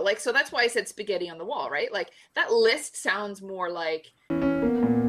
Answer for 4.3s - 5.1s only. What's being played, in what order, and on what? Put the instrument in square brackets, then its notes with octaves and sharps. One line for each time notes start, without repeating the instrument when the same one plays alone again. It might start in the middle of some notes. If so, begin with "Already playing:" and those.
Already playing: [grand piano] E3 C#4
C#4
[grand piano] A#3 [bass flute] B3
[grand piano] A#2